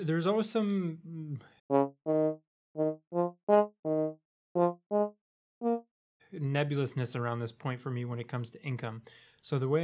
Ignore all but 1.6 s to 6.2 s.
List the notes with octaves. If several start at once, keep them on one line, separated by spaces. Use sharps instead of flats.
C#3
D#3
D#3
F3
G#3
D#3
F3
G#3
A#3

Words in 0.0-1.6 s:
there's always some mm,